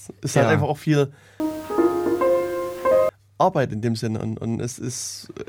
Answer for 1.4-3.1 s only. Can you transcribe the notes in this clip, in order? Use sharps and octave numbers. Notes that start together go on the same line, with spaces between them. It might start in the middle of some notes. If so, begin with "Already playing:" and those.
Already playing: D#4
G#4
F4
F4
C5
C5
D#5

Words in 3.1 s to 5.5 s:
Arbeit in dem Sinne und, und es ist